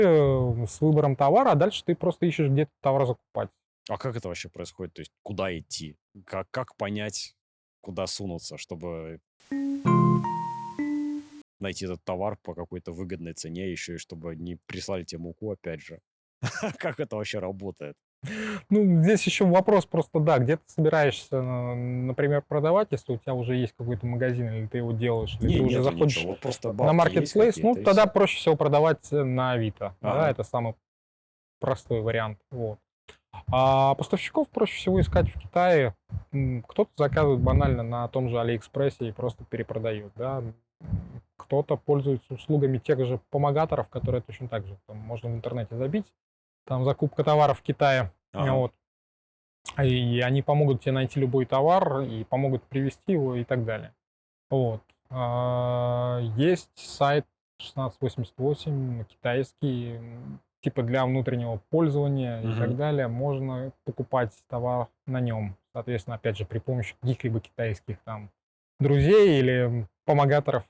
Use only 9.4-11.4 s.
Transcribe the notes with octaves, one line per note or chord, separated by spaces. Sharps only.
C#4
C3 E3 G#3 F4 C6
A#5
D4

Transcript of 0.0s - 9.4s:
э, с выбором товара, а дальше ты просто ищешь где-то товар закупать. А как это вообще происходит? То есть куда идти? Как, как понять, куда сунуться, чтобы